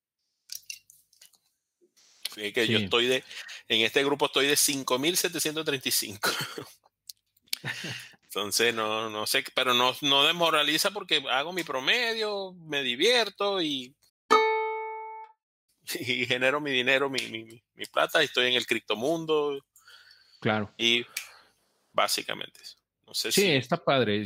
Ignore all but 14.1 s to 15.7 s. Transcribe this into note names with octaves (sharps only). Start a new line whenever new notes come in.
A4 D#6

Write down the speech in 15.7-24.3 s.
genero mi dinero, mi, mi, mi, plata, estoy en el criptomundo. Claro. Y básicamente eso. Sí, está padre.